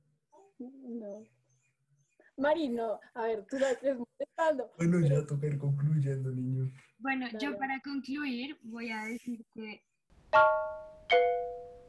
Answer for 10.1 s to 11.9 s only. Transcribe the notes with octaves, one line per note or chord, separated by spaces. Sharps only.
D#5 A5 C#6 F6
B4 F5 C#7 G7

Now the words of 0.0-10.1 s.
no. Mari, no. A ver, tú sabes que es molestando. Bueno, ya toca ir concluyendo, niños. Bueno, yo para concluir voy a decir que